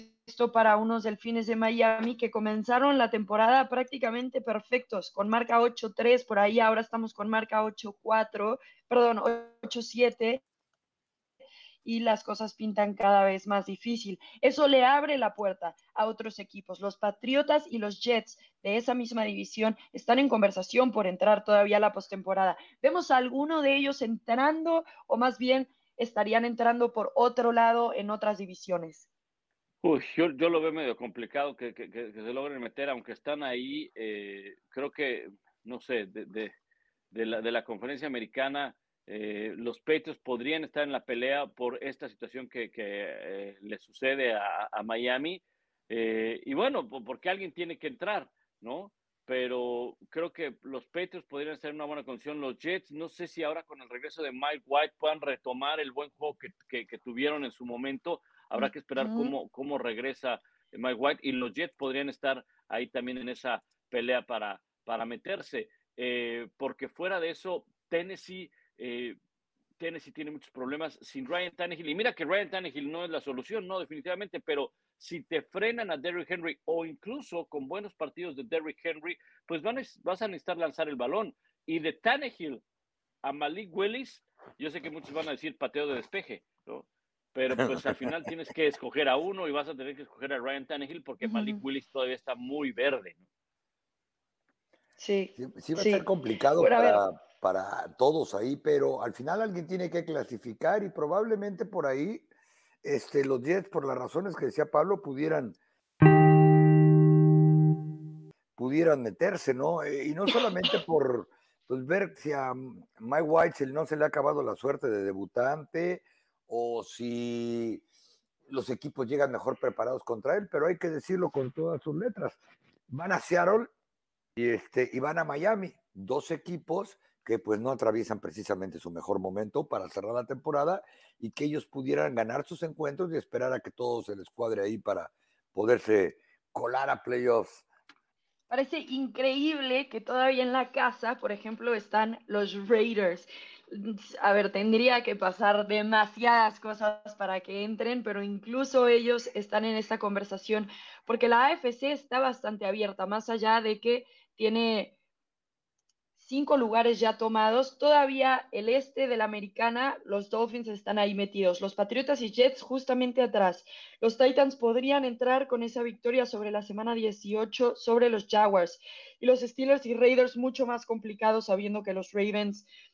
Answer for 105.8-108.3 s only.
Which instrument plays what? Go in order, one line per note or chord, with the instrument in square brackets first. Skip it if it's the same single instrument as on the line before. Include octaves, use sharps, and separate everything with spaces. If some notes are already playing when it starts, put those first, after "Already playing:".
[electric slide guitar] D#3 G4